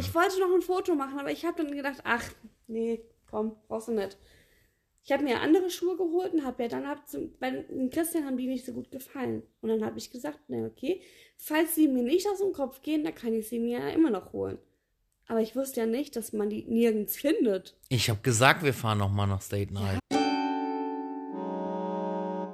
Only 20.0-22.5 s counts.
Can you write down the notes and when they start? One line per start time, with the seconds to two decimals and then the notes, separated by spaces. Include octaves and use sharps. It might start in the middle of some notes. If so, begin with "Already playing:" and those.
20.11 C#4 D4 F#4 A4 G5
21.31 F#3 G#3 D#4